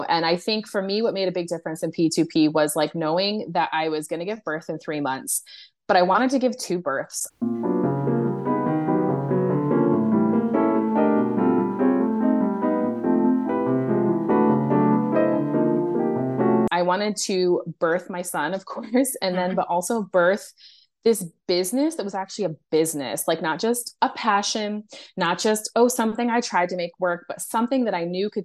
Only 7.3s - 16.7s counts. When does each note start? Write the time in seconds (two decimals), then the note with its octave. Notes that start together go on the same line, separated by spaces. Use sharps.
7.42 A#2
7.62 F#3 B3 D4 F4
7.83 C#3
8.04 F3 A#3
8.25 G3
8.45 B3 D#4 G#4 B4
8.66 D#3
8.88 F#3 B3 D#4 G4
9.08 C#3
9.29 F#3 B3
9.50 D3
9.70 F3 A#3 C#4
9.92 A2
10.12 E3 G3
10.33 A#3
10.54 C#4 E4 A4
10.75 A3
10.95 D4 G4 A#4 D#5
11.16 B2
11.37 G3 C4 F4 A4
11.58 G3
11.79 C4 F4 G#4 C#5
12.00 A3
12.20 C4 D#4
12.41 G3
12.62 B3 D#4
12.83 A#2
13.03 F3 A3 C4 D#4
13.25 C4
13.45 E4 G4 B4
13.66 C3
13.87 F3 G#3
14.08 E3
14.29 A3 D4 F#4 B4
14.49 C#3
14.70 F#3 A3 D4
14.91 B3
15.12 E4 A4 C5 D#5
15.32 D3
15.53 F3 A#3 D#4
15.74 F3
15.95 A#3 D#4 G4
16.16 C3
16.37 F3 A3 C#4 F#4